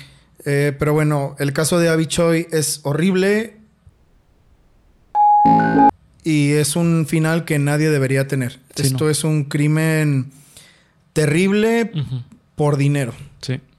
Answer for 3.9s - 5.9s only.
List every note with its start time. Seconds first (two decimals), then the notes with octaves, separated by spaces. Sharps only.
5.15 G#5
5.45 A1
5.60 F#6 G6
5.75 C#4 A4 G#5